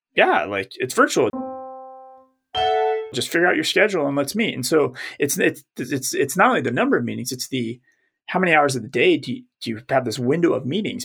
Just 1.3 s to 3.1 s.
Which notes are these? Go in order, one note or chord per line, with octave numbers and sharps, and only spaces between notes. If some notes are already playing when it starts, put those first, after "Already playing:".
C4
A4 E5 F#5 G7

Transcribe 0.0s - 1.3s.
yeah, like it's virtual.